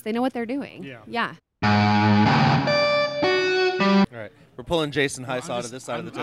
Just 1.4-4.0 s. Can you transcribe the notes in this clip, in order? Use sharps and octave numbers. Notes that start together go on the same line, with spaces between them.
G#2
D#2 C#3
D5
F#4
G3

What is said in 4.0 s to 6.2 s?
All right, we're pulling Jason I'm Heisaw to just- this side I'm, of the table.